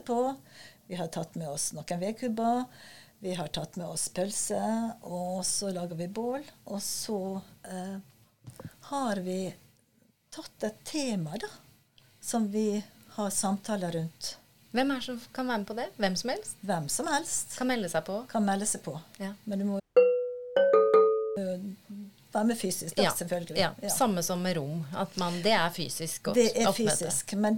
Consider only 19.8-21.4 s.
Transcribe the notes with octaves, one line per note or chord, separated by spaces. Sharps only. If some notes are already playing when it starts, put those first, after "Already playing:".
B4
C#5
A4
A4